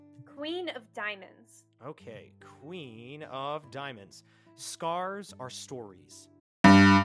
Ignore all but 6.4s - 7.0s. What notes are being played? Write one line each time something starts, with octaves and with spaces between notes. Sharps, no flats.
G2